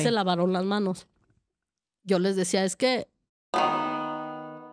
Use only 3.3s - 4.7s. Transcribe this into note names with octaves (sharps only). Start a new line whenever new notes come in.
D#3 F#3 B3